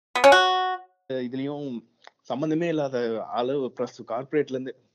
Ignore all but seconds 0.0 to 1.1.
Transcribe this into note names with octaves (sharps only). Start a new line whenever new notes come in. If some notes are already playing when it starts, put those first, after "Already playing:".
B3
C#4
F#4